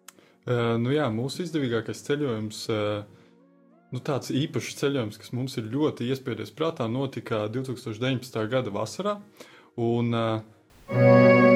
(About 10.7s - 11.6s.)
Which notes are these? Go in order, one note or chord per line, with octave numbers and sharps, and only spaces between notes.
B2 G3 B3 C#5